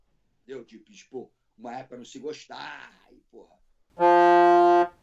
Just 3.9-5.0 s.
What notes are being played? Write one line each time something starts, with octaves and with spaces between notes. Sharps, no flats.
F3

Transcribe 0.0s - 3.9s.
Entendeu? Tipo, tipo, uma época não se gostar, e, porra,